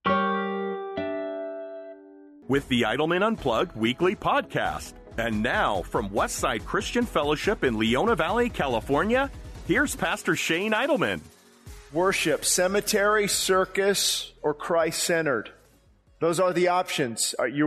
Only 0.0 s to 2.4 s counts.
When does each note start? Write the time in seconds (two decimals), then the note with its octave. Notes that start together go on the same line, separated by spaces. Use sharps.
0.06 G3 G4 A#4 C#5 C#6 F6
0.97 D4 E5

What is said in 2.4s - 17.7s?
with the Idleman Unplugged weekly podcast. And now, from Westside Christian Fellowship in Leona Valley, California, here's Pastor Shane Idleman. Worship, cemetery, circus, or Christ centered. Those are the options. Uh, You're